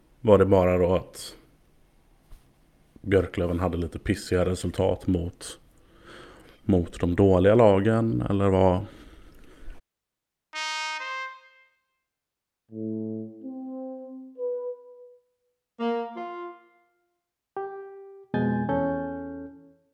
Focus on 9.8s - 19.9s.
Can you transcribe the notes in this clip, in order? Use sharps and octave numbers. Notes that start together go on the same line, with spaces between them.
D#4
C5
A2
C4
B4
A#3
F4
G4
F2 B2 G#3 G#5 G6 A6
E2 C#4 A4 G6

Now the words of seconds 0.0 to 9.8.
var det bara då att Björklöven hade lite pissiga resultat mot, mot de dåliga lagen? Eller vad?